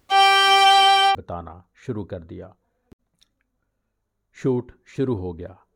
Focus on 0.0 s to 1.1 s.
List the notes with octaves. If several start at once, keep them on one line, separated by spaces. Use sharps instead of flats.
G4 G5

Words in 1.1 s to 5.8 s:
बताना शुरू कर दिया। शूट शुरू हो गया।